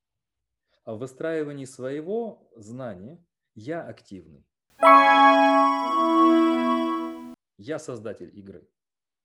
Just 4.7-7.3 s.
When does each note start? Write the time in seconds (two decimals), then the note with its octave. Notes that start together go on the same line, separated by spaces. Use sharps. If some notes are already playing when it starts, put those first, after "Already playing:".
4.83 C#4 E5 G#5 B5 C#6
5.85 B3 E4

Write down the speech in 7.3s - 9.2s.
я создатель игры.